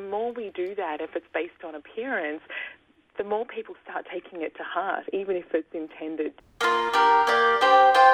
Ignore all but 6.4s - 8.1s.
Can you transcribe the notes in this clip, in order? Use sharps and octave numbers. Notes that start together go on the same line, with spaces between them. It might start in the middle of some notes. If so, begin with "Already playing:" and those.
A#3 D4 F4
D4 G4 A#4
A#3 G4 D5
D4 G4 C5 G5
F4 C5 G5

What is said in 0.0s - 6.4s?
more we do that, if it's based on appearance, the more people start taking it to heart, even if it's intended